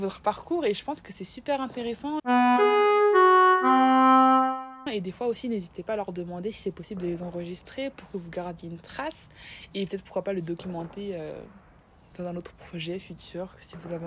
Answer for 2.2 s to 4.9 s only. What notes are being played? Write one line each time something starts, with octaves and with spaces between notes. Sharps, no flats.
B3
G#4
F#4
C4